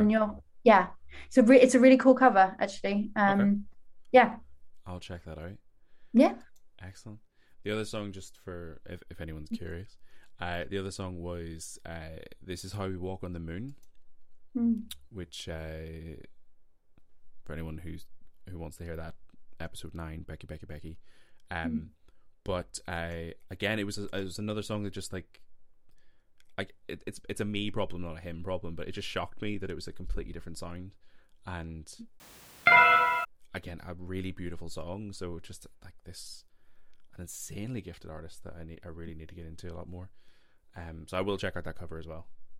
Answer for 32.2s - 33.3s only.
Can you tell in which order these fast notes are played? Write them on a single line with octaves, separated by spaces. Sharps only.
F5 B4 E5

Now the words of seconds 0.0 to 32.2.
on Your." Yeah, it's a re- it's a really cool cover actually. Um, okay. Yeah, I'll check that out. Yeah, excellent. The other song, just for if if anyone's curious, uh, the other song was uh, "This Is How We Walk on the Moon." mm. which uh, for anyone who's who wants to hear that episode nine, Becky, Becky, Becky. Um, mm. But uh, again, it was a, it was another song that just like like it, it's it's a me problem, not a him problem. But it just shocked me that it was a completely different sound, and